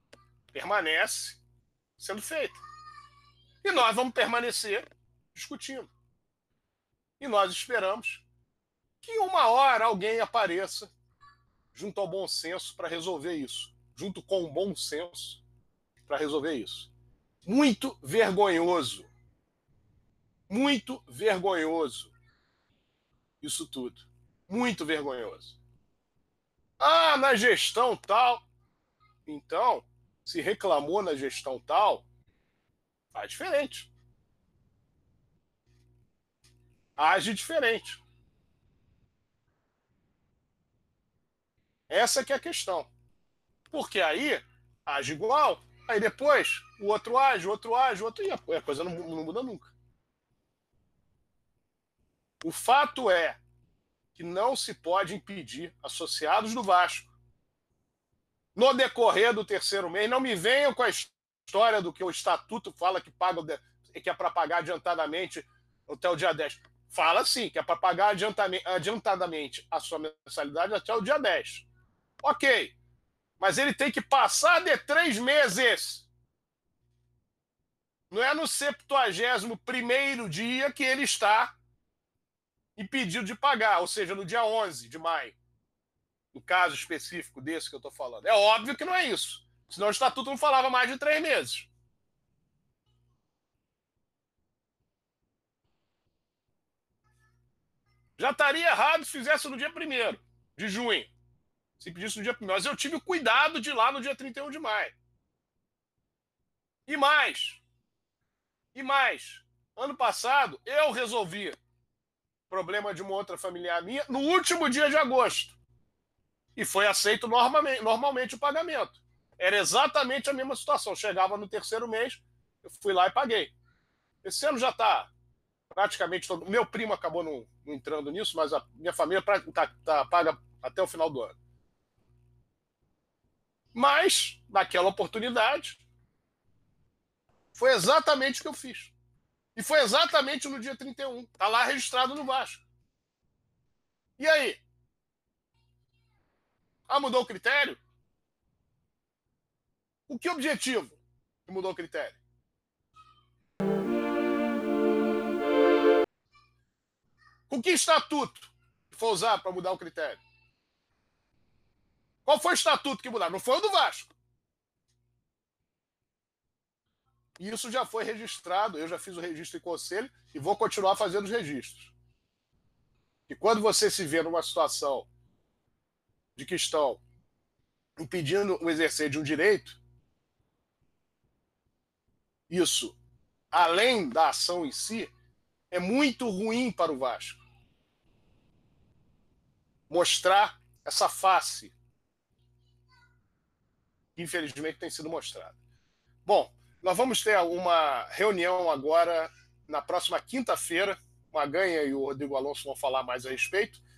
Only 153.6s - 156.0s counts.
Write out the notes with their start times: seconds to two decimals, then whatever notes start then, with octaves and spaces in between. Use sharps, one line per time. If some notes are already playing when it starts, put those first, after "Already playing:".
Already playing: E3 G3 A4
153.86 A#3 D4 F4
154.63 A3 D4 F4
155.40 D4 F4 A4 C5